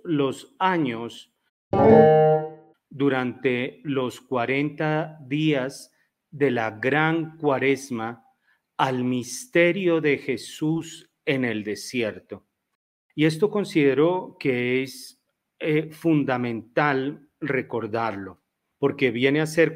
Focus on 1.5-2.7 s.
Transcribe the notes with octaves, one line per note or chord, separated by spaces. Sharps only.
G3
C#3
A3
D#3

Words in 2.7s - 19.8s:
durante los 40 días de la gran cuaresma al misterio de Jesús en el desierto. Y esto considero que es fundamental recordarlo, porque viene a ser